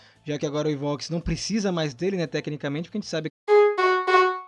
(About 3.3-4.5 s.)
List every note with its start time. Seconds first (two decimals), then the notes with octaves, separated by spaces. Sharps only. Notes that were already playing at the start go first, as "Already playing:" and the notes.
3.48 G#4
3.78 F#4
4.08 F#4